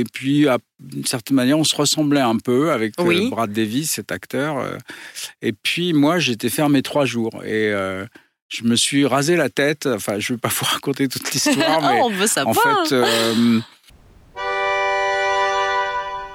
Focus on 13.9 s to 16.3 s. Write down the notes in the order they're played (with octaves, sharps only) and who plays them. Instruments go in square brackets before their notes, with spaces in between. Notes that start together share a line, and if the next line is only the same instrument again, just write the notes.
[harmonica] G4 B4 D5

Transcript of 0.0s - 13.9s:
Et puis, à- d'une certaine manière, on se ressemblait un peu avec euh, Oui. Brad Davis, cet acteur. euh. et puis, moi, j'étais fermé trois jours. Et... euh, je me suis rasé la tête. Enfin, je ne vais pas vous raconter toute l'histoire, mais on veut en fait, euh,